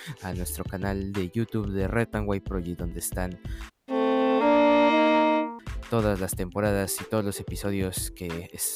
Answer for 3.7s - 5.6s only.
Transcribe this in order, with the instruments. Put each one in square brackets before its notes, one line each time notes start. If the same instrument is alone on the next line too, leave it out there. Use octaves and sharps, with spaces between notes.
[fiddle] A3 [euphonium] C4
[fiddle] A#3 [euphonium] D4
[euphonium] D#4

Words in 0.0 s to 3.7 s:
a nuestro canal de YouTube de Red and White Project, donde están